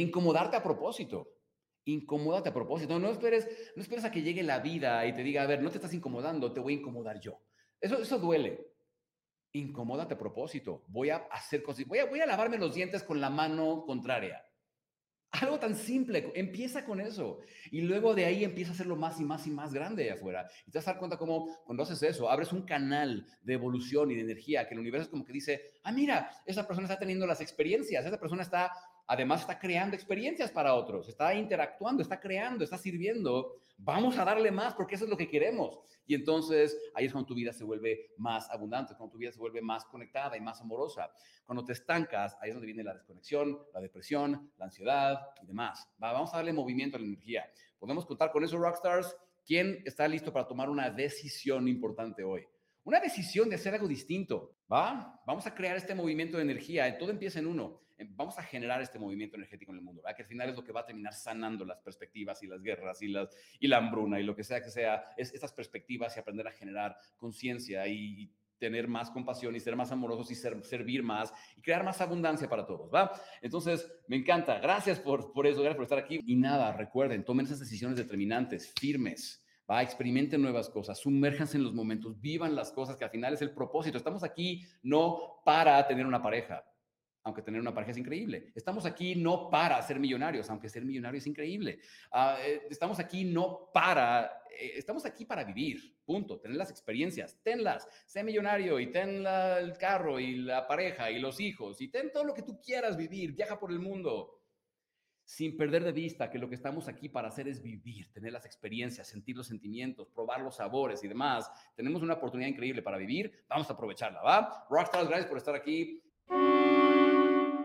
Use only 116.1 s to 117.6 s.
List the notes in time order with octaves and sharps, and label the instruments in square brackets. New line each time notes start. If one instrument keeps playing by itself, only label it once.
[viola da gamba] C#4 D4 [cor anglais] F#4